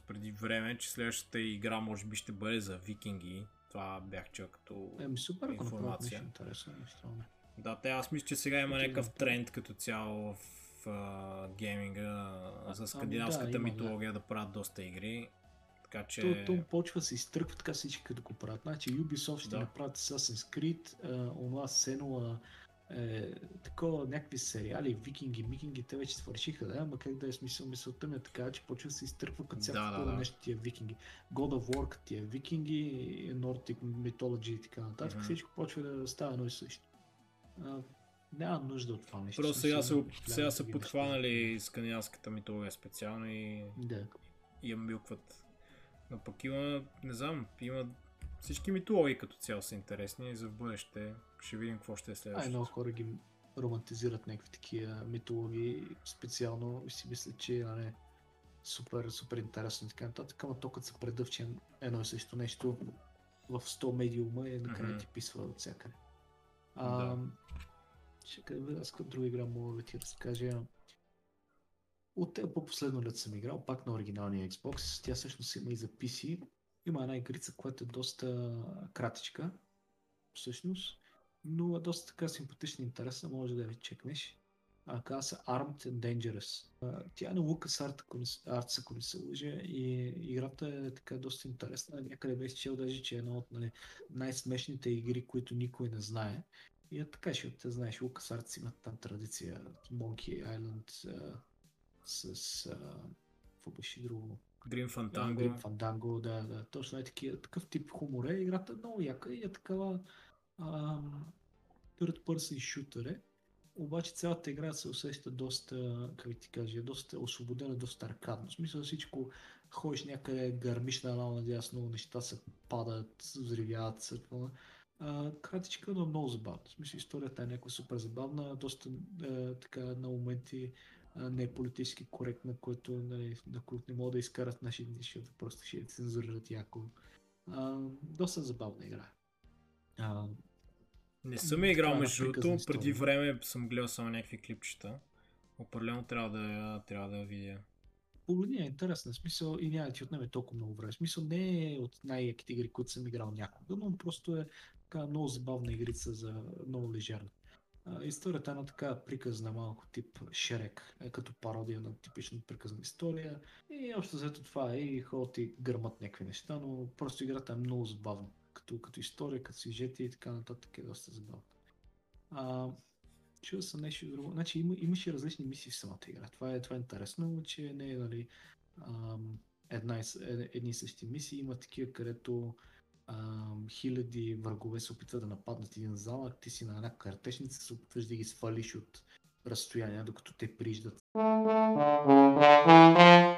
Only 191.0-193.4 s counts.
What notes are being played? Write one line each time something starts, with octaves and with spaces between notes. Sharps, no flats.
A3
A3
D3
C#3
D3
E3
F3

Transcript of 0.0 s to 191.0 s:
преди време, че следващата игра може би ще бъде за викинги. Това бях чел като... Еми супер, Информация. интересно. Да, те, аз мисля, че сега има някакъв да. тренд като цяло в а, гейминга за скандинавската да, има, да. митология да правят доста игри. Така че... То, то почва да се изтръгва така всички като го правят. Значи Ubisoft ще Да. направят Assassin's Creed, а, онова Сенова, е, такова, някакви сериали, викинги, микинги, те вече свършиха, да, ама как да е смисъл, мисълта ми е така, че почва да се изтръгва като всяко Да, да, да. нещо тия викинги. God of War тия викинги, Nordic Mythology и така нататък, Мгм. всичко почва да става едно и също. А, няма нужда от това нещо. Просто сега, са, сега са подхванали скандинавската митология специално и. Да. и я милкват. Но пък има, не знам, има всички митологии като цяло са интересни и за в бъдеще ще видим какво ще е следващото. много хора ги романтизират някакви такива митологии, специално и си мислят, че нали, супер, супер интересно и така нататък, ама то като се предъвче едно и също нещо в 100 медиума и накрая Мгм. ти писва от всякъде. А, Да. Ще кажа, аз като друга игра мога да ти разкажа. От те по-последно лет съм играл, пак на оригиналния Xbox. Тя всъщност има и за PC. Има една игрица, която е доста кратичка, всъщност, но е доста така симпатична и интересна, може да я чекнеш. А, казва се Armed and Dangerous. Тя е на LucasArts, ако Arts, ако не се лъжа, и играта е така доста интересна. Някъде беше чел даже, че е една от нали, най-смешните игри, които никой не знае. И е така, защото те знаеш, LucasArts имат там традиция. Monkey Island с... А, какво беше друго? Грим Фантанго. Грим Фанданго, да, да, точно е такива, такъв тип хумор е. Играта е много яка и е такава ам, third person shooter е. Обаче цялата игра се усеща доста, как ти кажа, доста освободена, доста аркадно. В смисъл всичко, ходиш някъде, гърмиш на едно надясно, неща се падат, взривяват се. А, кратичка, но много забавна. В смисъл историята е някаква супер забавна, доста е, така на моменти не е политически коректна, който, нали, на които не могат да изкарат наши дни, защото просто ще цензурират яко. А, доста забавна игра. А, Не съм я играл Такава между другото, преди време съм гледал само някакви клипчета. Определено трябва да я, трябва да я видя. погледни, е интересна. Смисъл и няма да ти отнеме толкова много време. Смисъл не е от най-яките игри, които съм играл някога, но просто е така много забавна игрица за много лежерна. Историята е една така приказна малко тип Шерек, е като пародия на типична приказна история. И общо взето това е и ходят и гърмат някакви неща, но просто играта е много забавна. Като, като история, като сюжети и така нататък е доста забавна. А, чува съм нещо друго. Значи има, имаше различни мисии в самата игра. Това е, това е интересно, че не е нали, ам, една, е- едни и същи мисии. Има такива, където ам, хиляди врагове се опитват да нападнат един замък, ти си на една картешница, се опитваш да ги свалиш от разстояние, докато те прииждат